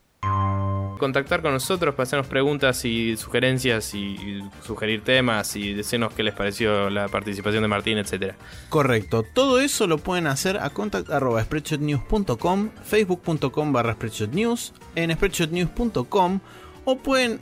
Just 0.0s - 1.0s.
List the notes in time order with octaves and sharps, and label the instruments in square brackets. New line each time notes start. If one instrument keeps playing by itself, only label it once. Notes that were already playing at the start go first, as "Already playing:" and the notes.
[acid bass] G2 [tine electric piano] C6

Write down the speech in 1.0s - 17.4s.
contactar con nosotros para hacernos preguntas y sugerencias y, y sugerir temas y decirnos qué les pareció la participación de Martín, etcétera? Correcto, todo eso lo pueden hacer a contact.spreadshotnews.com, facebook.com barra spreadshotnews, en spreadshotnews.com o pueden,